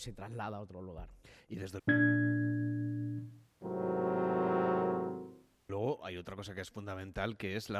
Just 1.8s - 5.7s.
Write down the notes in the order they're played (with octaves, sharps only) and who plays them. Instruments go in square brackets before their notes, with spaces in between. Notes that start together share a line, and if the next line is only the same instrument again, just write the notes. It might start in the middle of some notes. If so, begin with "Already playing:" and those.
[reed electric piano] A#2 D4 G#6
[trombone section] G#1 A2 C3 F#3 C4 A#4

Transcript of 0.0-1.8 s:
se traslada a otro lugar. Y desde